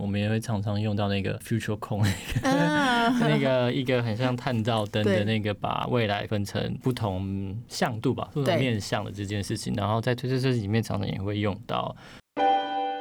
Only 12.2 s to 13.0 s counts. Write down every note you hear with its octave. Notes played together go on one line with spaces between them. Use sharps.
D4 B4 G5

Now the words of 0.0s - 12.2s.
我们也会常常用到那个 future cone 那个一个很像探照灯的那个，把未来分成不同向度吧，不同面向的这件事情。然后在推测设计里面常常也会用到。